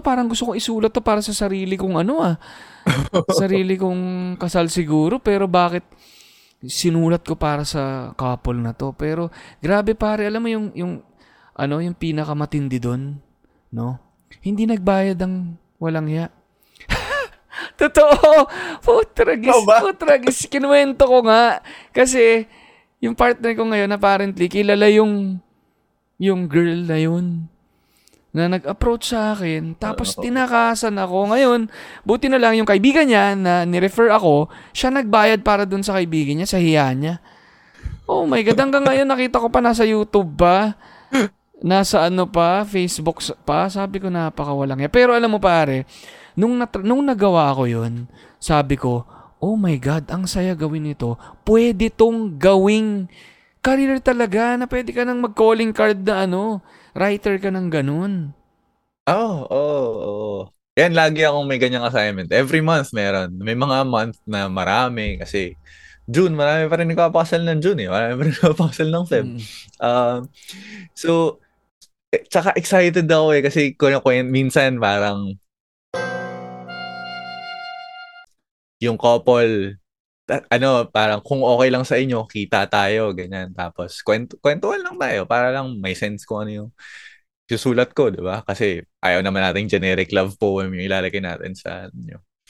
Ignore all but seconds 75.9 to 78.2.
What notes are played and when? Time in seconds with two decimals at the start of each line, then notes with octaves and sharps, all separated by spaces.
75.94 B1 F3 B4 C5 F#5
76.67 F5 F#5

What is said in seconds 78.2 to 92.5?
yung couple ano, parang kung okay lang sa inyo, kita tayo, ganyan. Tapos, kwento, kwentuhan lang tayo para lang may sense kung ano yung susulat ko, di ba? Kasi ayaw naman natin generic love poem yung ilalagay natin sa ano.